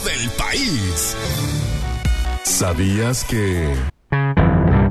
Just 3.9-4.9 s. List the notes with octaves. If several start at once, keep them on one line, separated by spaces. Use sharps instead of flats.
C#3
G1 F2 E3
C2 G2 A#2 G3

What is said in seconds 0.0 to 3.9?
del país. ¿Sabías que...